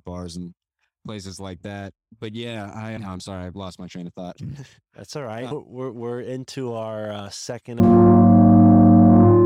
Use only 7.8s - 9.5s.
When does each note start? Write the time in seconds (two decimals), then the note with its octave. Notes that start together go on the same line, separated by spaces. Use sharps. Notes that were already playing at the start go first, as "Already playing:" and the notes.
Already playing: G#2 F#3 A#3 F4
8.07 D#4
9.11 F4